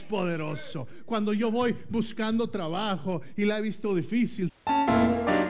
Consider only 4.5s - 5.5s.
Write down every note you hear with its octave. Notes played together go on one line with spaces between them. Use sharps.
C#4 A5
F1 A#2 E4 F4
A#3
F#3 D4 D#4 F4 G4 D5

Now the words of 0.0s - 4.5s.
poderoso. Cuando yo voy buscando trabajo y la he visto difícil,